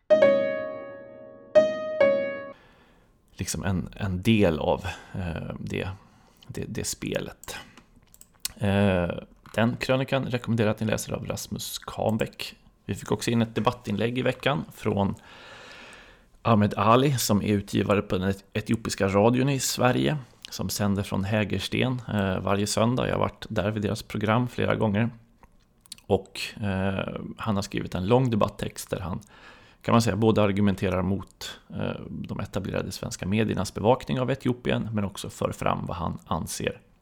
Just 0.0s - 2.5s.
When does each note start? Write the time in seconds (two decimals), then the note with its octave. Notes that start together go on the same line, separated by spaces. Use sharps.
0.10 D#5
0.22 C#5
1.55 D#5
2.00 C#5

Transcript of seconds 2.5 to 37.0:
liksom en, en del av eh, det, det, det, spelet. Eh, den krönikan rekommenderar att ni läser av Rasmus Kahnbäck vi fick också in ett debattinlägg i veckan från Ahmed Ali som är utgivare på den etiopiska radion i Sverige som sänder från Hägersten eh, varje söndag. Jag har varit där vid deras program flera gånger. Och eh, han har skrivit en lång debatttext där han kan man säga både argumenterar mot eh, de etablerade svenska mediernas bevakning av Etiopien men också för fram vad han anser